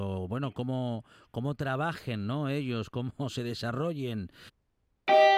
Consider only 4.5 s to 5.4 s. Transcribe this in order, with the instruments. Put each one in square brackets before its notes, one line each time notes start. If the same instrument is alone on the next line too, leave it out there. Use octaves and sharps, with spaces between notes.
[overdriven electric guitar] G4 [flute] D#5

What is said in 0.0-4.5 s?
o bueno cómo cómo trabajen no ellos cómo se desarrollen